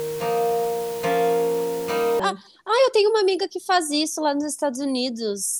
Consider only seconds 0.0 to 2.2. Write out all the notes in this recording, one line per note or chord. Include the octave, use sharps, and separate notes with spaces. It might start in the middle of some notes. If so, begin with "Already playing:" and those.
Already playing: D#3
F3 A#3 D#4
F3 A#3 C#4 F4
G3 A#3 D#4